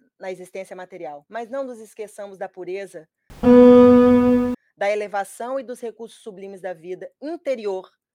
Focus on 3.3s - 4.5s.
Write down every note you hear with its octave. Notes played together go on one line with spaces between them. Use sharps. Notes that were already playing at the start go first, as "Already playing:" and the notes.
B3